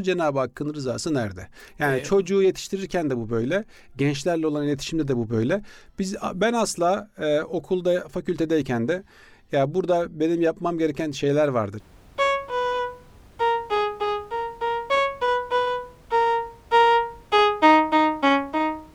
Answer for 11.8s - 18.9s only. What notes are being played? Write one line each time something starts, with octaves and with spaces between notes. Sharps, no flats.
C#5
B4
A#4
G#4
G#4
A#4
A#4
C#5
B4
B4
A#4
A#4
G#4
D#4
D#4
C#4
D#4